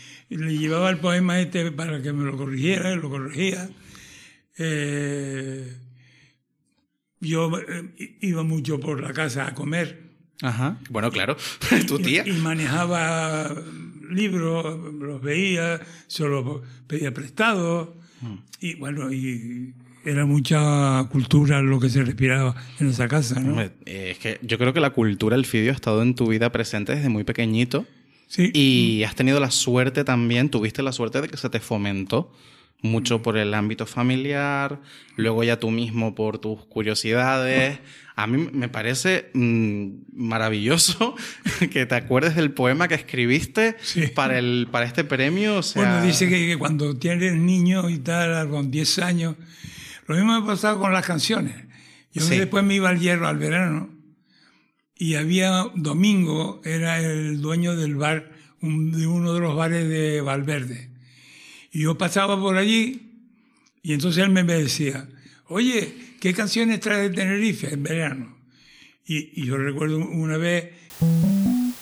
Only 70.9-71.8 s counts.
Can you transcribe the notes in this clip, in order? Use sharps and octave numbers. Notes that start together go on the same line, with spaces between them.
E3
G3
B3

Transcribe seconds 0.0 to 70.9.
le llevaba el poema este para que me lo corrigiera, lo corregía. Eh, yo eh, iba mucho por la casa a comer Ajá. Bueno, claro, tu tía. y, y manejaba libros, los veía, solo pedía prestado y bueno, y era mucha cultura lo que se respiraba en esa casa, eh, es que yo creo que la cultura, el Fidio, ha estado en tu vida presente desde muy pequeñito. Sí. Y has tenido la suerte también, tuviste la suerte de que se te fomentó mucho por el ámbito familiar, luego ya tú mismo por tus curiosidades. A mí me parece mm, maravilloso que te acuerdes del poema que escribiste Sí. para, el, para este premio. O sea, Bueno, dice que, que cuando tienes niños y tal, con 10 años, lo mismo me pasaba con las canciones. Yo Sí. después me iba al hierro al verano y había Domingo, era el dueño del bar, un- de uno de los bares de Valverde. Y yo pasaba por allí y entonces él me decía, oye, ¿qué canciones traes de Tenerife en verano? Y, y yo recuerdo una vez